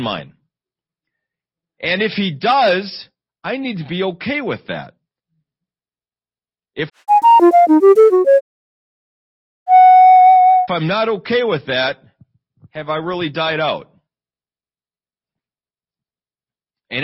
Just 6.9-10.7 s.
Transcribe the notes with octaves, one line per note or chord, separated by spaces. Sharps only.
G#5
A#5
F4
F5
D#4
G4
A4
F#4
C#5
F#5